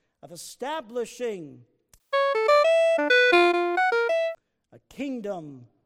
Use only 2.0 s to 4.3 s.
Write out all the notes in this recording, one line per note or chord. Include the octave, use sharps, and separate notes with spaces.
C#5
A4
D5
E5
D4
B4
F4
F4
F#5
A#4
E5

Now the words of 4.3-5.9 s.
a kingdom